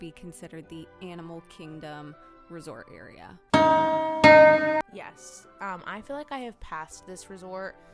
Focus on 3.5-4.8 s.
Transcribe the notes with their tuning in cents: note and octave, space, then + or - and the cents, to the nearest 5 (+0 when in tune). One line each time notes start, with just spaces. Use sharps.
D#4 +30
D#4 -15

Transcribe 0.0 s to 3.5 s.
be considered the Animal Kingdom resort area.